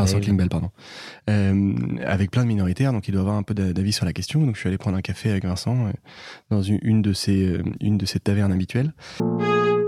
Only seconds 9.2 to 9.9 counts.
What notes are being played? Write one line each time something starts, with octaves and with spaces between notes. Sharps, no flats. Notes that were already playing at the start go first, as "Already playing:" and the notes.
Already playing: A#2 F3 A3
G#4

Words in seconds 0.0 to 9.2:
Vincent Klingbeil, pardon. Avec plein de minoritaires, donc il doit avoir un peu d'a- d'avis sur la question. Donc je suis allé prendre un café avec Vincent dans une, une de ces euh, une de tavernes habituelles